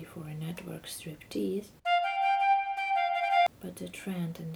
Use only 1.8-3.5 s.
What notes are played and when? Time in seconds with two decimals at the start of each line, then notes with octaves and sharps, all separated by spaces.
1.85 F5
2.03 G5
2.22 G5
2.40 G5
2.77 G5
2.95 F5
3.14 F5
3.22 G5
3.31 F5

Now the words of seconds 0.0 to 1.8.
for a network striptease,